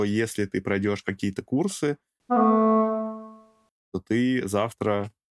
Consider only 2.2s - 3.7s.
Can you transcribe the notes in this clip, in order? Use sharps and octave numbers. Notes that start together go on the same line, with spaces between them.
B3
A3